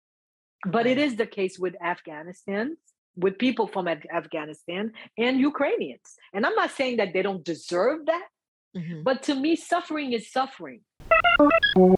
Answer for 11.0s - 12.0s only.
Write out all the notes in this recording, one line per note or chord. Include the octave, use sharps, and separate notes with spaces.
E5
F5
D4
E5
G#6
F#3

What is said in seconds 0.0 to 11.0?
but it is the case with Afghanistan, with people from Af- Afghanistan and Ukrainians. And I'm not saying that they don't deserve that, Mhm. but to me, suffering is suffering.